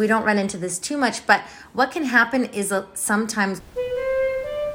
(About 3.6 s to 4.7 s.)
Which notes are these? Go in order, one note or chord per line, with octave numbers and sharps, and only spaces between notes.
B4
C5
D5